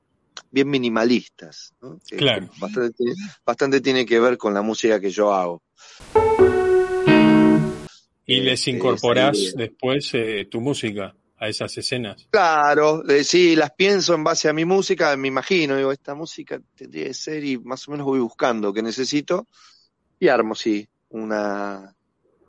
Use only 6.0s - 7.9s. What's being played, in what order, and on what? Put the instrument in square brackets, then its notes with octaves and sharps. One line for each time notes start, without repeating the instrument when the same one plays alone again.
[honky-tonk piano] A4
F#4
[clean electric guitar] D#3 A3 D#4